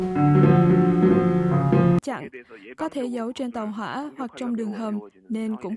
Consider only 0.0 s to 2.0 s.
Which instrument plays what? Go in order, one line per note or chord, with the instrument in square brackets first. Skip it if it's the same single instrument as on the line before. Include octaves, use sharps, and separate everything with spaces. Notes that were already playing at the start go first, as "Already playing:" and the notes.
Already playing: [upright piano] F#3
D3
F#3
F3
F#3
F#3
F3
C#3
F3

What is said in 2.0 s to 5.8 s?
chặn, có thể giấu trên tàu hỏa hoặc trong đường hầm nên cũng